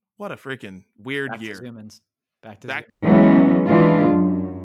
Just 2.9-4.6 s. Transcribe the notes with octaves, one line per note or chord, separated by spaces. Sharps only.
E3 F#3 G#3 B3 C#4
E3 G#3 D4 F4
F#2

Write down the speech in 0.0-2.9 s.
What a freaking weird Back year. To Zoomins. Back to Back Zoom.